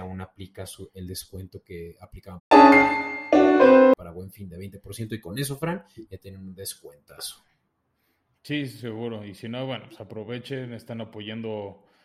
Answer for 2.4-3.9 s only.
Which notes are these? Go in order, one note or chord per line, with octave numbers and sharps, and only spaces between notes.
C#4 D4 G#4 A5
C7
D4 F#4
C4 B4 C5